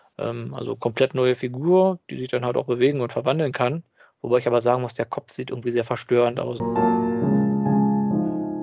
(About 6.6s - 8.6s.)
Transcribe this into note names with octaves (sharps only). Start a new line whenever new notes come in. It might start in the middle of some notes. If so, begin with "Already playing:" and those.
Already playing: A#2 F#3 A#3 A#5
A#2 F#3 A#3 A5
C#3 F3 G#3
C#3 F3 G#3 G#5
C3 F3 A3 C4 D#4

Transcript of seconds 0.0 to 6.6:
Ähm, also komplett neue Figur, die sich dann halt auch bewegen und verwandeln kann. Wobei ich aber sagen muss, der Kopf sieht irgendwie sehr verstörend aus.